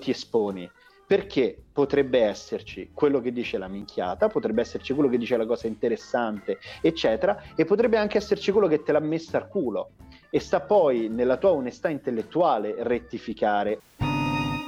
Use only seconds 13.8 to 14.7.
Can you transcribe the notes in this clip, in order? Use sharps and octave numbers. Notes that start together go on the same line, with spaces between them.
G#1 C#3 B3 C4 D4 A#5 D#6